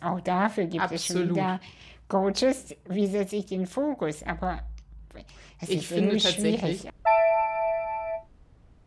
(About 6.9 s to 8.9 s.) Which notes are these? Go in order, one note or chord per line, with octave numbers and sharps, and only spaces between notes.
E5 A5 D7